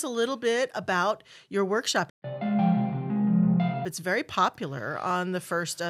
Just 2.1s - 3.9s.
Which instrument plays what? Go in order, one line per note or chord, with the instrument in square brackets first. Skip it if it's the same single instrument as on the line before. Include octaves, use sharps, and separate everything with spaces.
[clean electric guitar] C3 D5
G#3 F5
F3 G5
C3
C3
G#3
F3
C3
C3 F5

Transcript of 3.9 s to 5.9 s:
It's very popular on the 1st